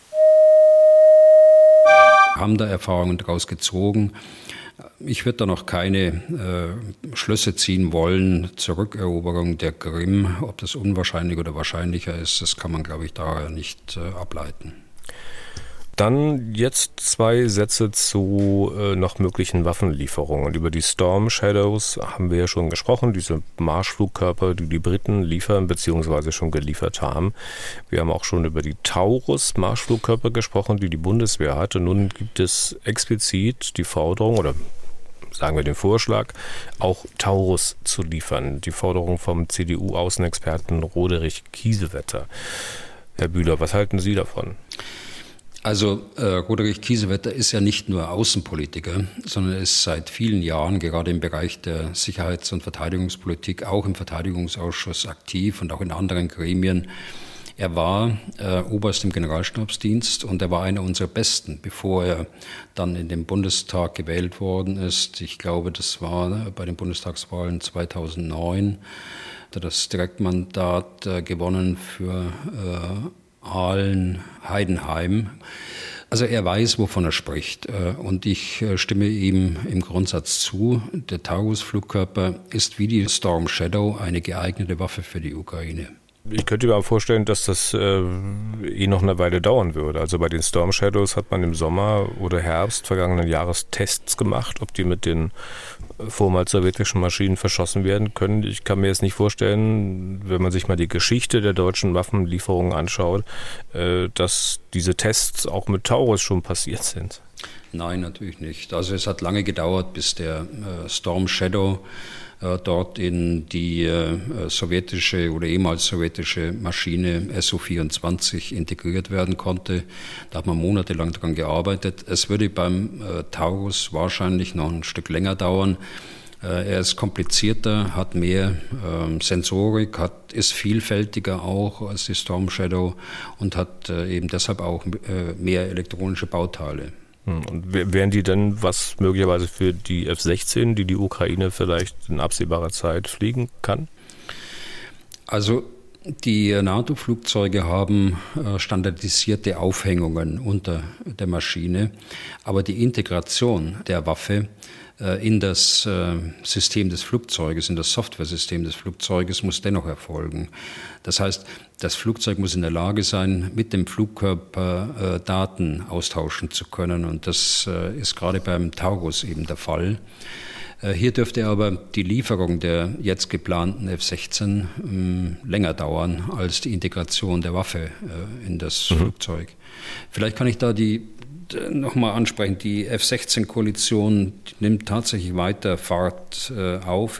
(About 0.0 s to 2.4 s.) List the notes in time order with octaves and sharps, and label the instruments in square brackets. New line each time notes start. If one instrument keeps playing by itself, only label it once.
[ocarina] D#5
[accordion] G5 D6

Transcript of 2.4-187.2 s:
haben da Erfahrungen daraus gezogen. Ich würde da noch keine äh, Schlüsse ziehen wollen zur Rückeroberung der Krim. Ob das unwahrscheinlich oder wahrscheinlicher ist, das kann man, glaube ich, daher nicht äh, ableiten. Dann jetzt zwei Sätze zu äh, noch möglichen Waffenlieferungen. Über die Storm Shadows haben wir ja schon gesprochen, diese Marschflugkörper, die die Briten liefern bzw. schon geliefert haben. Wir haben auch schon über die Taurus Marschflugkörper gesprochen, die die Bundeswehr hatte. Nun gibt es explizit die Forderung oder sagen wir den Vorschlag, auch Taurus zu liefern. Die Forderung vom CDU-Außenexperten Roderich Kiesewetter. Herr Bühler, was halten Sie davon? Also äh, Roderich Kiesewetter ist ja nicht nur Außenpolitiker, sondern ist seit vielen Jahren gerade im Bereich der Sicherheits- und Verteidigungspolitik auch im Verteidigungsausschuss aktiv und auch in anderen Gremien. Er war äh, Oberst im Generalstabsdienst und er war einer unserer Besten, bevor er dann in den Bundestag gewählt worden ist. Ich glaube, das war bei den Bundestagswahlen 2009. Hat er das Direktmandat äh, gewonnen für äh, Aalen, Heidenheim. Also er weiß, wovon er spricht. Äh, und ich äh, stimme ihm im Grundsatz zu. Der Taurus-Flugkörper ist wie die Storm Shadow eine geeignete Waffe für die Ukraine. Ich könnte mir auch vorstellen, dass das äh, eh noch eine Weile dauern würde. Also bei den Storm Shadows hat man im Sommer oder Herbst vergangenen Jahres Tests gemacht, ob die mit den vormals sowjetischen Maschinen verschossen werden können. Ich kann mir jetzt nicht vorstellen, wenn man sich mal die Geschichte der deutschen Waffenlieferungen anschaut, äh, dass diese Tests auch mit Taurus schon passiert sind. Nein, natürlich nicht. Also es hat lange gedauert, bis der äh, Storm Shadow äh, dort in die äh, sowjetische oder ehemals sowjetische Maschine SU-24 integriert werden konnte. Da hat man monatelang daran gearbeitet. Es würde beim äh, Taurus wahrscheinlich noch ein Stück länger dauern. Er ist komplizierter, hat mehr ähm, Sensorik, hat, ist vielfältiger auch als die Storm Shadow und hat äh, eben deshalb auch äh, mehr elektronische Bauteile. Hm, und wären die denn was möglicherweise für die F-16, die die Ukraine vielleicht in absehbarer Zeit fliegen kann? Also die NATO-Flugzeuge haben äh, standardisierte Aufhängungen unter der Maschine, aber die Integration der Waffe äh, in das äh, System des Flugzeuges, in das Softwaresystem des Flugzeuges muss dennoch erfolgen. Das heißt, das Flugzeug muss in der Lage sein, mit dem Flugkörper äh, Daten austauschen zu können. Und das ist gerade beim Taurus eben der Fall. Hier dürfte aber die Lieferung der jetzt geplanten F-16 ähm, länger dauern als die Integration der Waffe in das mhm. Flugzeug. Vielleicht kann ich da die nochmal ansprechen, die F-16-Koalition nimmt tatsächlich weiter Fahrt äh, auf.